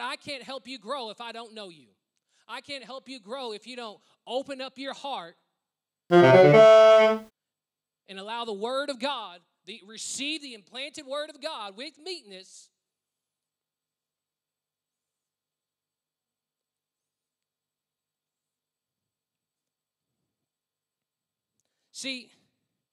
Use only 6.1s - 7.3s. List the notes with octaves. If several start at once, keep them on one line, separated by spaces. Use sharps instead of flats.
F3
C3
F#3
D3
A3